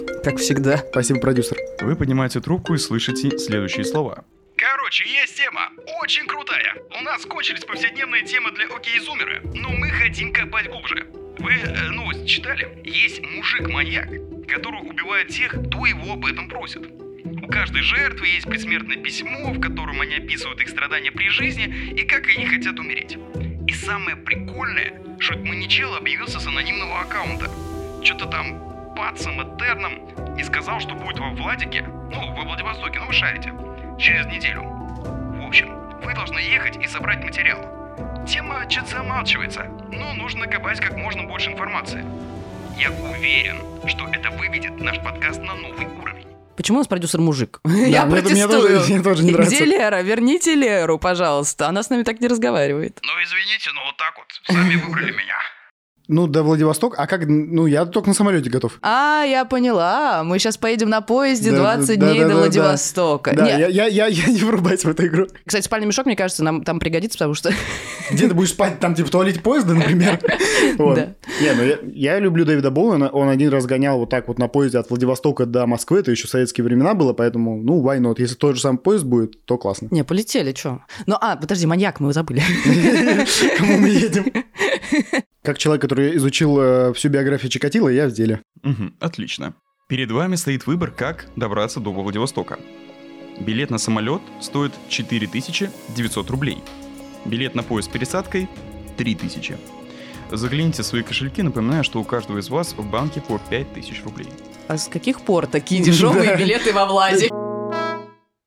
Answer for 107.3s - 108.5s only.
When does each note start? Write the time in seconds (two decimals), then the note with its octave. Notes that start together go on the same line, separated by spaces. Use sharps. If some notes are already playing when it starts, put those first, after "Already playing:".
Already playing: A#2 G#3
107.71 E4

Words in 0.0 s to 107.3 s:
Как всегда. Спасибо, продюсер. Вы поднимаете трубку и слышите следующие слова. Короче, есть тема. Очень крутая. У нас кончились повседневные темы для окей-зумера, но мы хотим копать глубже. Вы э, новость читали? Есть мужик-маньяк, который убивает тех, кто его об этом просит. Каждой жертвы есть предсмертное письмо, в котором они описывают их страдания при жизни и как они хотят умереть. И самое прикольное, что этот маньячел объявился с анонимного аккаунта. Что-то там пацем этерном и сказал, что будет во Владике, ну, во Владивостоке, ну вы шарите, через неделю. В общем, вы должны ехать и собрать материал. Тема чуть замалчивается, но нужно копать как можно больше информации. Я уверен, что это выведет наш подкаст на новый уровень. Почему у нас продюсер мужик? Да, Я протестую. тоже- мне тоже не нравится. Где Лера? Верните Леру, пожалуйста. Она с нами так не разговаривает. Ну извините, но вот так вот, сами выбрали меня. Ну, до Владивостока. А как? Ну, я только на самолете готов. А, я поняла. Мы сейчас поедем на поезде Да, 20 да, дней да, до да, Владивостока. Да, Не, я, я, я, я не врубаюсь в эту игру. Кстати, спальный мешок, мне кажется, нам там пригодится, потому что... Где ты будешь спать? Там, типа, в туалете поезда, например? Вот. Да. Не, ну я, я люблю Дэвида Боуэна. Он один раз гонял вот так вот на поезде от Владивостока до Москвы. Это еще советские времена было, поэтому, ну, why not? Если тот же самый поезд будет, то классно. Не, полетели, что? Ну, а, подожди, маньяк, мы его забыли. Кому мы едем? Как человек, который изучил э, всю биографию Чикатило, я в деле. Мгм, отлично. Перед вами стоит выбор, как добраться до Владивостока. Билет на самолет стоит 4900 рублей. Билет на поезд с пересадкой– 3000. Загляните в свои кошельки, напоминаю, что у каждого из вас в банке по 5000 рублей. А с каких пор такие дешевые билеты во Владик?